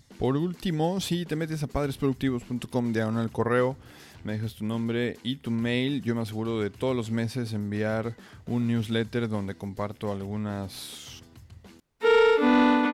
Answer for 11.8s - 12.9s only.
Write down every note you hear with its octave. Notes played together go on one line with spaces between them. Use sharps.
A4 A#4
B3 D4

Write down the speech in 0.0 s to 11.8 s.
Por último, si te metes a padresproductivos.com diagonal correo, me dejas tu nombre y tu mail. Yo me aseguro de todos los meses enviar un newsletter donde comparto algunas